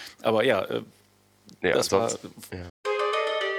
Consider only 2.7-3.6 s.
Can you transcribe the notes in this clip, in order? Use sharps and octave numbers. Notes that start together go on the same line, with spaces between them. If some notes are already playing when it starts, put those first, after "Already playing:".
G#4 C5
D5
A4 D#5
D#5
G4 D5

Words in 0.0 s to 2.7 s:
Aber ja, äh, ja das war ja.